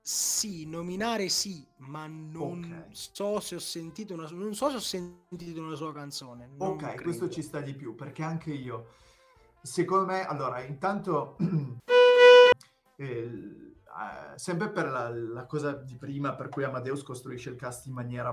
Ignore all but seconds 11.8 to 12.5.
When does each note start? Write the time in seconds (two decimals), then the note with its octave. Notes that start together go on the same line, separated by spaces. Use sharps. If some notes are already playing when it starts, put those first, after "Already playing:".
11.90 B4
12.18 B4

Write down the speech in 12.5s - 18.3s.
eh, eh, sempre per la, la cosa di prima, per cui Amadeus costruisce il cast in maniera